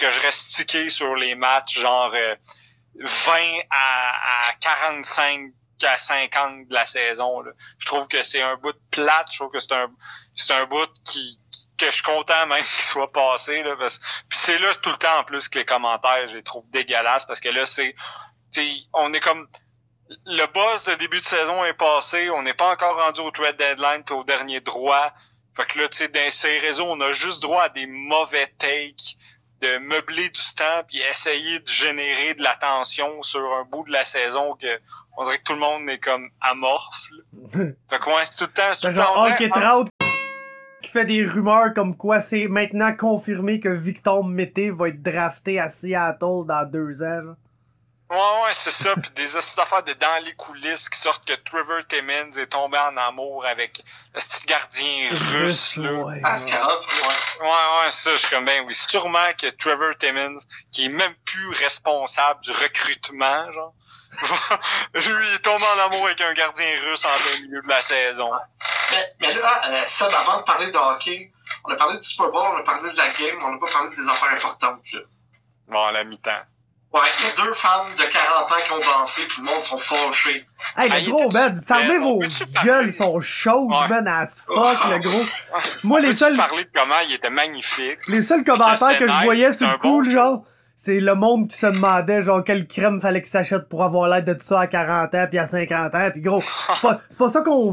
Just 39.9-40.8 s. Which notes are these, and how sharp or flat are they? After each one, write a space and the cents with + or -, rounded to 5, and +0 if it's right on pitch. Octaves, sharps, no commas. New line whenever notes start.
C#5 -40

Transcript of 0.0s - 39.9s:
que je reste stické sur les matchs genre euh, 20 à, à 45 à 50 de la saison. Là. Je trouve que c'est un bout de plate. Je trouve que c'est un c'est un bout qui que je suis content même qu'il soit passé. Là, parce, puis c'est là tout le temps en plus que les commentaires, je les trouve dégueulasses parce que là, c'est. On est comme. Le boss de début de saison est passé, on n'est pas encore rendu au trade deadline puis au dernier droit. Fait que là, tu sais, dans ces réseaux, on a juste droit à des mauvais takes de meubler du temps puis essayer de générer de l'attention sur un bout de la saison que on dirait que tout le monde est comme amorphe. fait que ouais, c'est tout le temps. C'est genre Hulk Trout